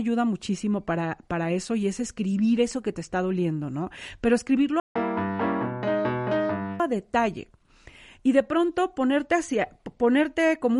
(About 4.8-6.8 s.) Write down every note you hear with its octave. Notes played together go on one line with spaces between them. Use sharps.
G3 A#3 E4
G2
G3 A#3 C#4 E4
B2
G#3 D#4
B2
G#3 D#4
G2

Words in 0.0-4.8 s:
ayuda muchísimo para, para eso y es escribir eso que te está doliendo, ¿no? Pero escribirlo